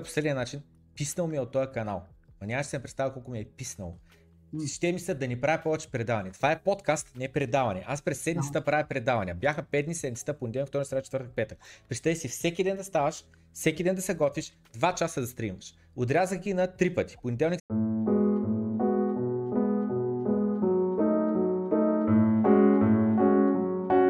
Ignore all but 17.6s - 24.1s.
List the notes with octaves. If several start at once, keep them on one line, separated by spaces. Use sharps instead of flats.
A2
G#3 B3 F#4
A2
G#3 B3 F#4
B2
G#3 B3
B2
G#3 B3
F#3
A3 D#4
F#3
A3 D#4
A2
G#3 C#4 F#4
A2
G#3 C#4 F#4
F#3
C#4 F#4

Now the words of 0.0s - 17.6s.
по следния начин. Писнал ми е от този канал. А нямаш се представа колко ми е писнал. Ще ми се да ни правя повече предавания. Това е подкаст, не предаване. Аз през седмицата правя предавания. Бяха 5 дни седмицата, понеделник, вторник, среда, четвъртък, петък. Представи си всеки ден да ставаш, всеки ден да се готвиш, 2 часа да стримаш. Отрязах ги на 3 пъти. Понеделник,